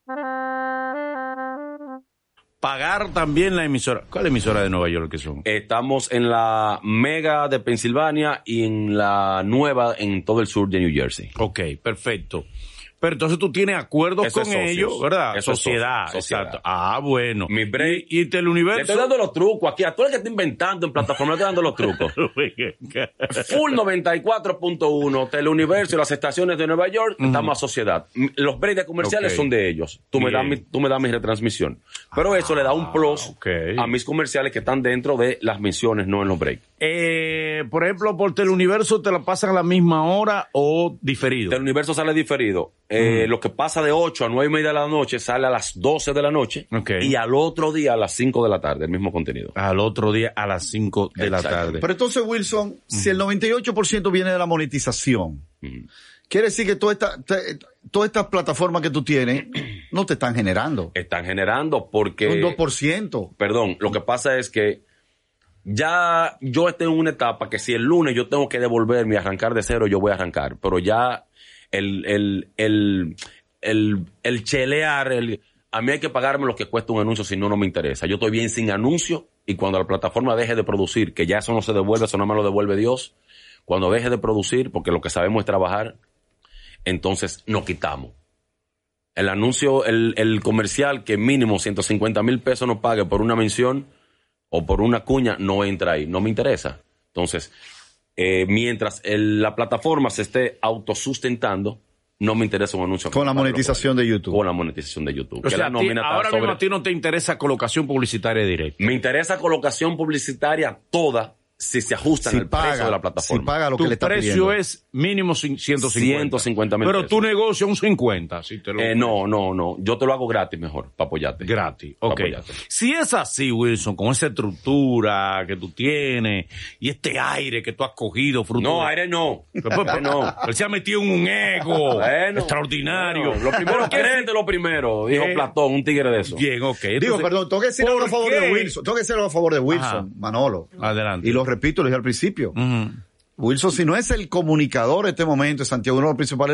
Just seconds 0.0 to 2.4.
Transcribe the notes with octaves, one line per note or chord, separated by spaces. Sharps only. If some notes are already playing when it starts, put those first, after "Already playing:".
C4
D4
C4
D4
C4
C4
D4
D4
C4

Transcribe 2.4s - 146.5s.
pagar también la emisora. ¿Cuál emisora de Nueva York que son? Estamos en la Mega de Pensilvania y en la nueva en todo el sur de New Jersey. Ok, perfecto. Pero entonces tú tienes acuerdos Eso con es socios. ellos, ¿verdad? Eso sociedad, exacto. Ah, bueno. Mi break- Y, y Le Teleuniverso. estoy dando los trucos aquí. A todo el que está inventando en plataforma le estoy dando los trucos. Full 94.1, Teleuniverso y las estaciones de Nueva York, estamos a sociedad. Los breaks de comerciales son de ellos. Tú me, das mi, tú me das mi retransmisión. Pero eso le da un plus ok. a mis comerciales que están dentro de las menciones, no en los breaks. Eh, por ejemplo, por Teleuniverso te la pasan a la misma hora o diferido. Teleuniverso sale diferido. Eh, Lo que pasa de 8 a 9 y media de la noche sale a las 12 de la noche Ok. y al otro día a las 5 de la tarde, el mismo contenido. Al otro día a las 5 de la tarde. Pero entonces, Wilson, si el 98% viene de la monetización, quiere decir que toda esta, te- todas estas plataformas que tú tienes no te están generando. Están generando porque... Un 2%. Perdón, lo que pasa es que ya yo estoy en una etapa que si el lunes yo tengo que devolverme y arrancar de cero, yo voy a arrancar. Pero ya el, el, el, el, el chelear, el, a mí hay que pagarme lo que cuesta un anuncio si no, no me interesa. Yo estoy bien sin anuncio y cuando la plataforma deje de producir, que ya eso no se devuelve, eso no me lo devuelve Dios, cuando deje de producir, porque lo que sabemos es trabajar, entonces nos quitamos. El anuncio, el, el comercial que mínimo 150 mil pesos nos pague por una mención o por una cuña no entra ahí, no me interesa. Entonces, eh, mientras el- la plataforma se esté autosustentando, no me interesa un anuncio. Con la monetización de YouTube. Con la monetización de YouTube. O que sea, la nómina ahora mismo a ti no te interesa colocación publicitaria directa. Me interesa colocación publicitaria toda si se ajustan Si al precio paga, de la si plataforma. paga lo tu que le está precio pidiendo. es mínimo cin- 150. 150 mil Pero pesos. tu negocio un 50, si te lo Eh, no, no, no. Yo te lo hago gratis mejor, para apoyarte. Gratis, ok. apoyarte. Si es así, Wilson, con esa estructura que tú tienes y este aire que tú has cogido, fruto No, aire no. Aire no. Él se ha metido en un ego Bueno, extraordinario. bueno, lo primero, créete lo primero, dijo ¿Qué? Platón, un tigre de eso. Bien, ok. Digo, perdón, tengo que decir a ¿por favor de Wilson. Tengo que decir a favor de Wilson, Ajá. Manolo. Adelante. Y lo repito, lo dije al principio. Wilson, si no es el comunicador en este momento de Santiago, uno de los principales